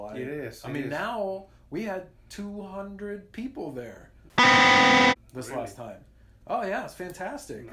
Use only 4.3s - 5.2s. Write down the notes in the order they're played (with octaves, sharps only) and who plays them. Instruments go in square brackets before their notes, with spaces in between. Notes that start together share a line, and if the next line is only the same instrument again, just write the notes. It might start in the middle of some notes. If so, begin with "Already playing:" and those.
[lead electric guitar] B3 C4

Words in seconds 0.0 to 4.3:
I, It is, I it mean, is. now we had two hundred people there